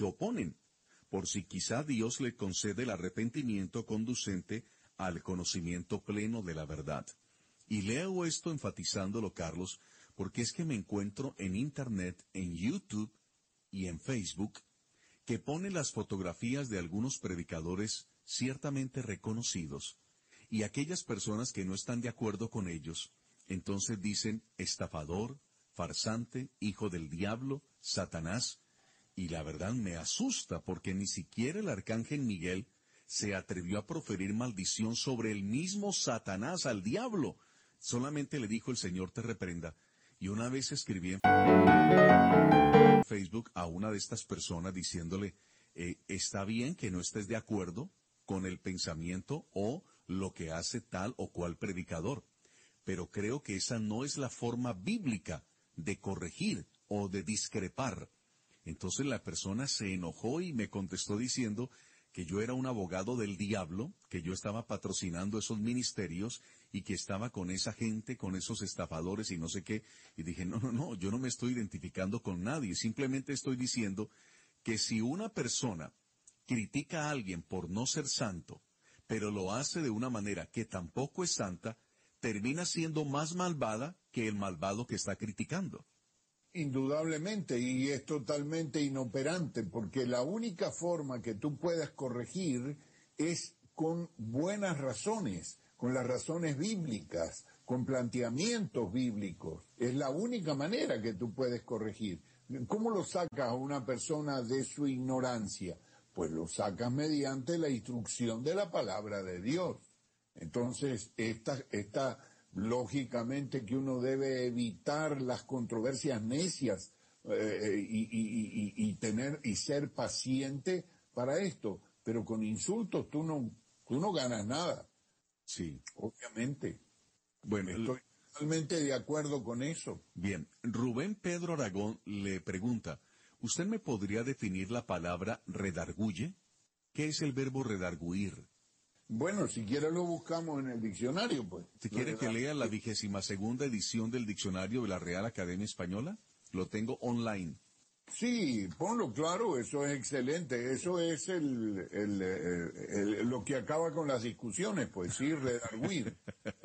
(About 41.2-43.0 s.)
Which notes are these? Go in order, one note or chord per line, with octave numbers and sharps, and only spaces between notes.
G1 F#5
G2 F#3 A3
D#2 F#5
D3 F#3
D#5
F#1 F#5
F#2 D#3 A3
D2 G5
D3 G3 A#3 G5
G5